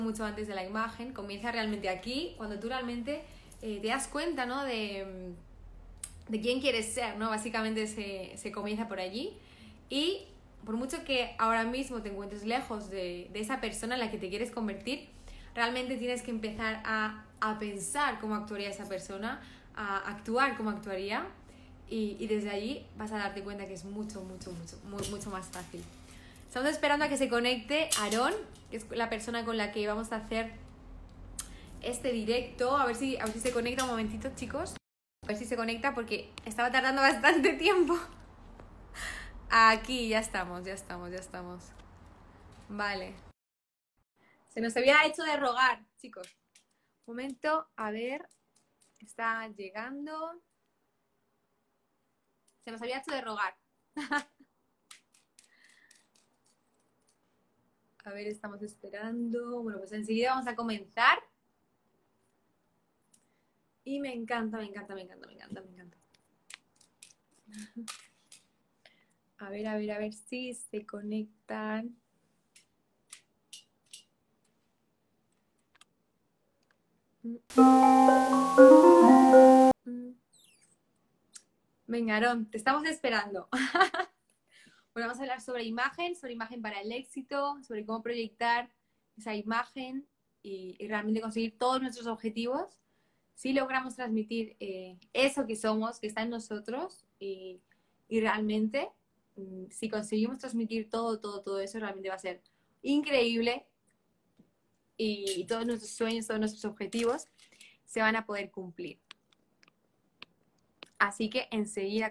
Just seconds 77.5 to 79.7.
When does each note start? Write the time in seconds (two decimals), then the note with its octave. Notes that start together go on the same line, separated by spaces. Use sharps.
77.58 C4 A#4
77.83 G#5
78.08 C#5
78.33 C#6
78.58 C#4 C5
78.70 D#4
78.83 F4 A#5
78.95 F4
79.02 A#3
79.08 C4 F5
79.33 C5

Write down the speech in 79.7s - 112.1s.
mm. Venga, Aarón, te estamos esperando. Bueno, vamos a hablar sobre imagen, sobre imagen para el éxito, sobre cómo proyectar esa imagen y, realmente conseguir todos nuestros objetivos si logramos transmitir eh, eso que somos, que está en nosotros y, realmente mm, si conseguimos transmitir todo, todo, todo eso, realmente va a ser increíble y todos nuestros sueños, todos nuestros objetivos se van a poder cumplir. Así que enseguida